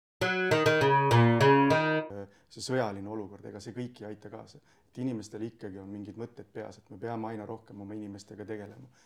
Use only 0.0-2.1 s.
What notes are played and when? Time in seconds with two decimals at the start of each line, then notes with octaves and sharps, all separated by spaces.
0.21 F#3
0.51 D#3
0.66 D#3
0.81 C#3
1.11 A#2
1.41 C#3
1.70 D#3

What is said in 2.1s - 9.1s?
see sõjaline olukord, ega see kõik ei aita kaasa. et inimestel ikkagi on mingid mõtted peas, et me peame aina rohkem oma inimestega tegelema,